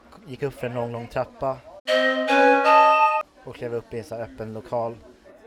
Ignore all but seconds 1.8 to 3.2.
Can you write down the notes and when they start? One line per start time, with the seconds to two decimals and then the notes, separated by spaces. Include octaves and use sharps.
1.88 C4 D#5
2.28 C#4 B4 G#5
2.64 D#5 A5